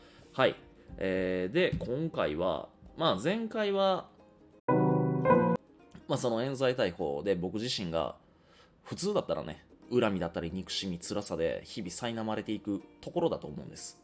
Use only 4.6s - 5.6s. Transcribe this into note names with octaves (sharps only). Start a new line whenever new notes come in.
C3 D#3 F#3 B4
C5
A#2 F3 B4